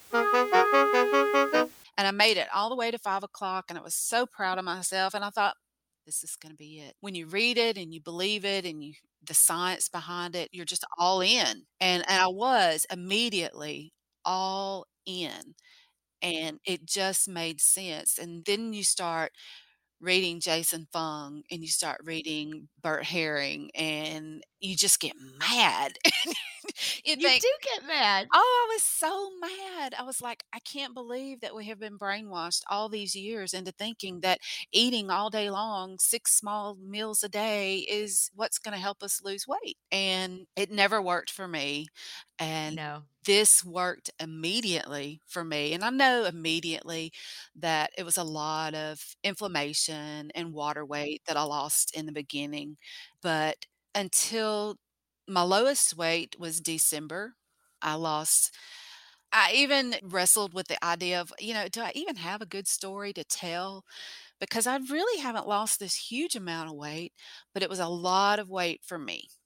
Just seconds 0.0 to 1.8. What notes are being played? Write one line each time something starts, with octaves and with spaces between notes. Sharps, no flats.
A#3 G#4
B3
F#4 A#4
C#4
B3
C#4
C#4
B3 D#4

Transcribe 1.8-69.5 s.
And I made it all the way to five o'clock. And I was so proud of myself. And I thought, this is going to be it. When you read it and you believe it and you the science behind it, you're just all in. And and I was immediately all in. And it just made sense. And then you start reading Jason Fung and you start reading Bert Herring and you just get mad. you, think, do get mad. Oh, I was so mad. I was like, I can't believe that we have been brainwashed all these years into thinking that eating all day long, six small meals a day is what's going to help us lose weight. And it never worked for me. And no this worked immediately for me. And I know immediately that it was a lot of inflammation and water mm. weight that I lost in the beginning. But until my lowest weight was December, I lost. I even wrestled with the idea of, you know, do I even have a good story to tell? Because I really haven't lost this huge amount of weight, but it was a lot of weight for me.